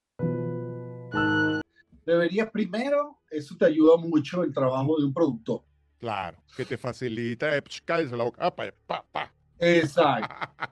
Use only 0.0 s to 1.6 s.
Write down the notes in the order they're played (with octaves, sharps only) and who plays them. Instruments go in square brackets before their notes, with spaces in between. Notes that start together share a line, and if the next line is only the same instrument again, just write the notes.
[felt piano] B2 F3 [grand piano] B4
[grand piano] G#2 A5 E6 [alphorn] D#3 [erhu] F#6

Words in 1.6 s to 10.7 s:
Deberías primero, eso te ayuda mucho el trabajo de un productor. Claro, que te facilita, eh, psh, cállese la boca, ah, pa, pa, pa. Exacto.